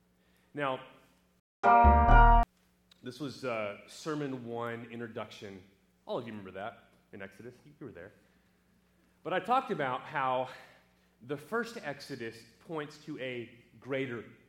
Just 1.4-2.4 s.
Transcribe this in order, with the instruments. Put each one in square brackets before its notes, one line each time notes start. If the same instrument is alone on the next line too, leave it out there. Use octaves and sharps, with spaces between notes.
[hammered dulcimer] G3 A#3
[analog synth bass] D2
[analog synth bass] D#1 [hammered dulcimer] A#4 F#5